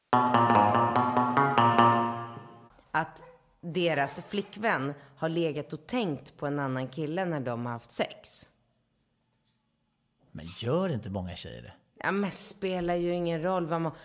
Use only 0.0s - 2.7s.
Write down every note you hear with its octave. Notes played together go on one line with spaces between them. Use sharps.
B2
A#2
A#2
G#2
A#2
B2
B2
C#3
A#2
A#2